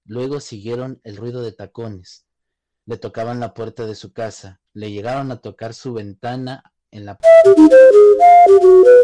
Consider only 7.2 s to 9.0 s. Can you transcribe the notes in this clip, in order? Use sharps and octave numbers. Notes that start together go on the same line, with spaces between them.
E5
G4
D#4
C5
G#4
F5
G4
F#4
B4